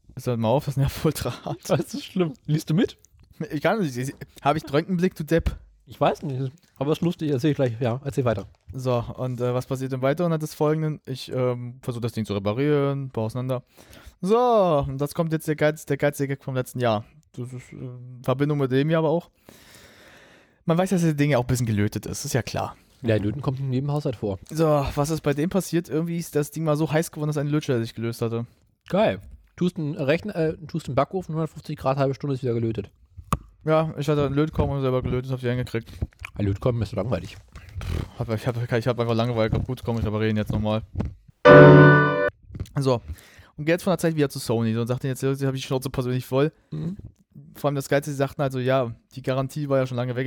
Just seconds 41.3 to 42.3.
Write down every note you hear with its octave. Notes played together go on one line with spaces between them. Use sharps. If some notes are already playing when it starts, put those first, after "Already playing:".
F#2 D3 F#3 B4 D5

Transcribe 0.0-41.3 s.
Ist halt mal auf, das nervt ultra hart. Das ist schlimm. Liest du mit? Ich kann nicht, habe ich Drönkenblick, du Depp. Ich weiß nicht. Aber es ist lustig. Erzähl ich gleich. Ja, erzähl weiter. So, und äh, was passiert im Weiteren hat das folgenden. Ich ähm, versuche das Ding zu reparieren, baue auseinander. So, und das kommt jetzt der Geiz, der geilste Gag vom letzten Jahr. Das ist äh, in Verbindung mit dem Jahr aber auch. Man weiß, dass das Ding ja auch ein bisschen gelötet ist, ist ja klar. Ja, Löten kommt in jedem Haushalt vor. So, was ist bei dem passiert? Irgendwie ist das Ding mal so heiß geworden, dass ein Lötscher sich gelöst hatte. Geil. Tust einen Rechner, äh, tust einen Backofen, 150 Grad, halbe Stunde ist wieder gelötet. Ja, ich hatte einen Lötkorb und selber gelötet, hab die hingekriegt. Ein Lötkolben ist so langweilig. Hab, ich habe ich hab einfach Langeweile gehabt. Gut, komm, ich reparieren jetzt nochmal.